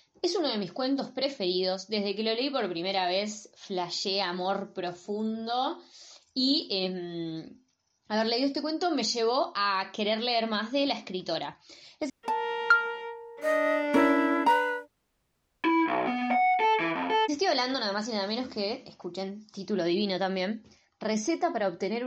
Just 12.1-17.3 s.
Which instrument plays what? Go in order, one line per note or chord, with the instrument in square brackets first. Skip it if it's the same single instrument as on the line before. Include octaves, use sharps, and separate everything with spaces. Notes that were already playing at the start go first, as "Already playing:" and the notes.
[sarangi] A#4 [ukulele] A5
[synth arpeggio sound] F6
[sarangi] D4 [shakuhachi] D#5
[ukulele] C#4 A#4 [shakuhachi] E4
[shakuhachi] B4 [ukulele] A#5
[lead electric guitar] E4
B1
B3
F#5
A4
E3
F2
A4